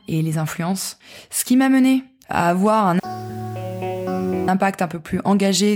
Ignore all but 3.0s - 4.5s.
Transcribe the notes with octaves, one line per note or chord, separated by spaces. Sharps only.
A2 F#4
A2
F#3
F#3
F#2 F#4
E3